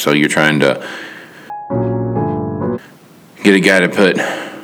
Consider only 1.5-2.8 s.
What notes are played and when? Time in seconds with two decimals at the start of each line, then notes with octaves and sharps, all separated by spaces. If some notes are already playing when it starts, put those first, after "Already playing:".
Already playing: G#5
1.70 A#1 A#2 F#3 A#3 C#4
2.15 G2 D3 F3 A3 G#5
2.60 A#2 F#3 B3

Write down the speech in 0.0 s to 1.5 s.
So you're trying to